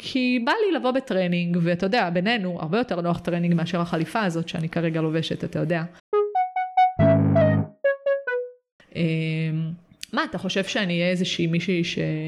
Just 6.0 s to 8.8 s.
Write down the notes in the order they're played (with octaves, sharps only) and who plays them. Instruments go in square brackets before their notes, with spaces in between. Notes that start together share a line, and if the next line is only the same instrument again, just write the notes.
[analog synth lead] G#4
F#5
F#5
F#5
[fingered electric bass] G#2 D#3 G#3 C#4 [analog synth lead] E5
[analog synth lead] E5
D#5
C#5
C#5
B4